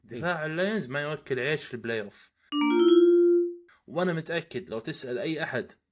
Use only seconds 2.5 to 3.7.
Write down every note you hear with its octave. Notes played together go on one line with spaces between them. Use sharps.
D4
A#3
F4
E4
F4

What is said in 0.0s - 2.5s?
دفاع اللايونز ما يوكل عيش في ال playoff.